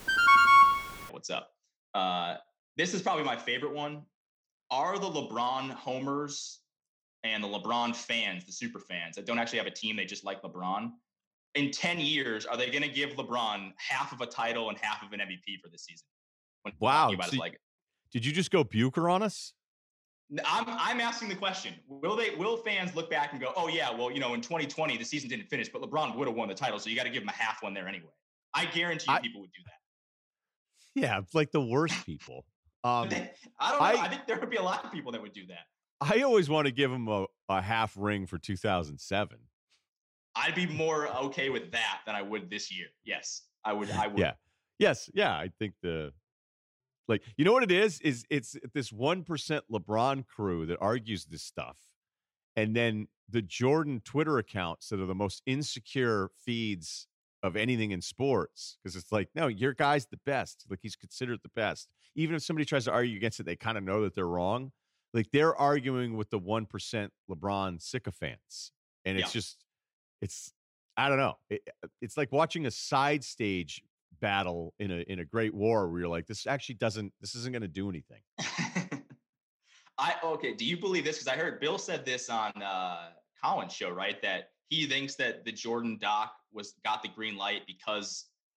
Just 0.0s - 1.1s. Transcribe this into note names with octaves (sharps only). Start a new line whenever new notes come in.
G6
F6
C#6
F6
C#6